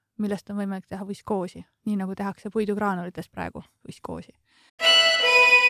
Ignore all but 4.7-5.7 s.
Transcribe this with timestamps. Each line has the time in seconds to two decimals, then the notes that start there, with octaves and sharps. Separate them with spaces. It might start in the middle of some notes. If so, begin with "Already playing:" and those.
4.80 E5 F#6
5.22 B4 D#7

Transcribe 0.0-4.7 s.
millest on võimalik teha viskoosi, nii nagu tehakse puidugraanulitest praegu viskoosi.